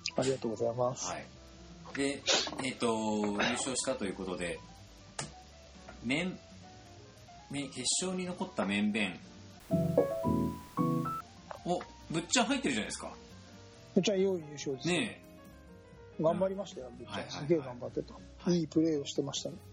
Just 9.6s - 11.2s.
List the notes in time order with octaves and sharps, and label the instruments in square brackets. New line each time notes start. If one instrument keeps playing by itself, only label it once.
[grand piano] F#2 C#3 E3 E5
E5
C#5
E5
E2 B2 A3 C#4 E4 B5
C#3 E3 B3 E4 C#6
E6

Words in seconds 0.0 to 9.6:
ありがとうございます。はい。で、えっ、と、優勝したということで、面、面決勝に残った面々、